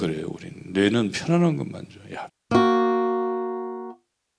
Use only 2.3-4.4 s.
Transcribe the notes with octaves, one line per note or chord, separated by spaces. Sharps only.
A#3 F#4